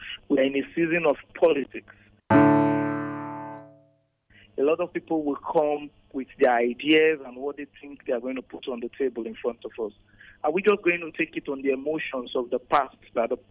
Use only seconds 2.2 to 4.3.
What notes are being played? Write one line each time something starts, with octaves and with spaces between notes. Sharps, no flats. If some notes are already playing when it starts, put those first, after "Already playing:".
A2 D3